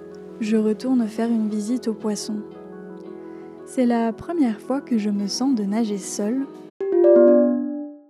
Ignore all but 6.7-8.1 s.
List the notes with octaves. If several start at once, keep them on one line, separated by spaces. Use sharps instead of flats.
G4
F4
D5
B3
D4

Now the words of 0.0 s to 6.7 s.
Je retourne faire une visite aux poissons. C'est la première fois que je me sens de nager seule,